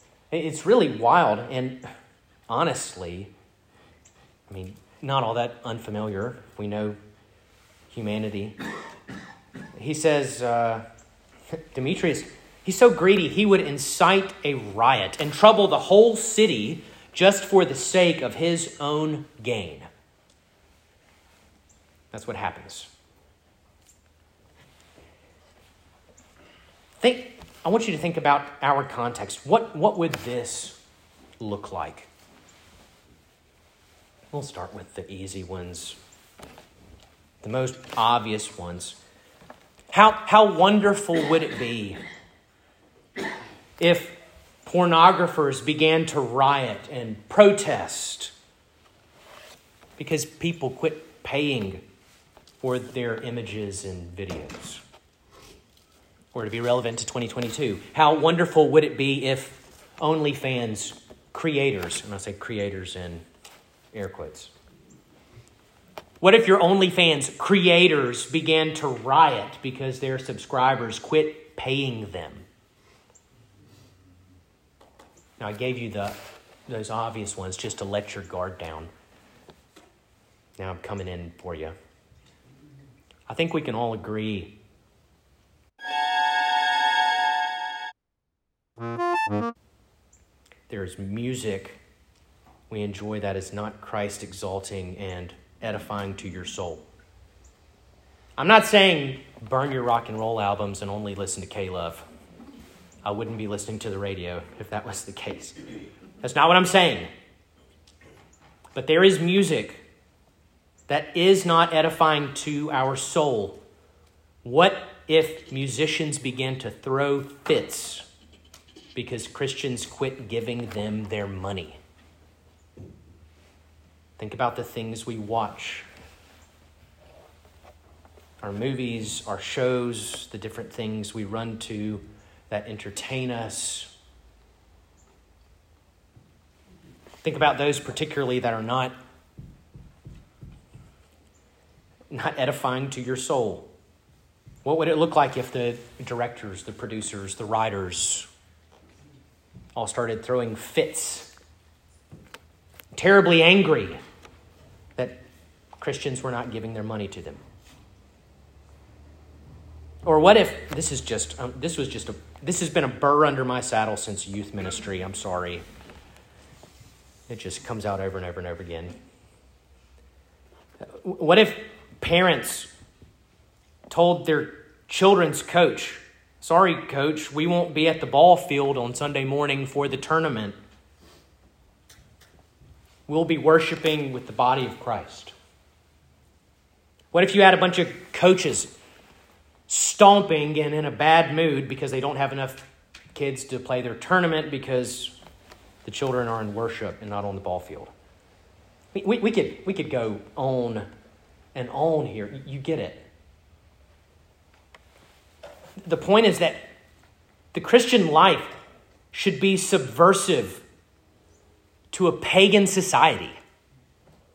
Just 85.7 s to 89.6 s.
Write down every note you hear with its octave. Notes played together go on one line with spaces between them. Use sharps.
F#5 A5 A#5 G#6
A#2
F4
A5
G#2
A#3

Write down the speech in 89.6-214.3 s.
there's music we enjoy that is not Christ exalting and edifying to your soul. I'm not saying burn your rock and roll albums and only listen to K Love. I wouldn't be listening to the radio if that was the case. That's not what I'm saying. But there is music that is not edifying to our soul. What if musicians began to throw fits because Christians quit giving them their money? Think about the things we watch our movies, our shows, the different things we run to that entertain us. Think about those particularly that are not, not edifying to your soul. What would it look like if the directors, the producers, the writers all started throwing fits, terribly angry that Christians were not giving their money to them? Or what if this is just um, this was just a this has been a burr under my saddle since youth ministry. I'm sorry. It just comes out over and over and over again. What if parents told their children's coach, "Sorry, coach, we won't be at the ball field on Sunday morning for the tournament. We'll be worshiping with the body of Christ." What if you had a bunch of coaches stomping and in a bad mood because they don't have enough kids to play their tournament because the children are in worship and not on the ball field. We, we, we, could, we could go on and on here. You get it. The point is that the Christian life should be subversive to a pagan society.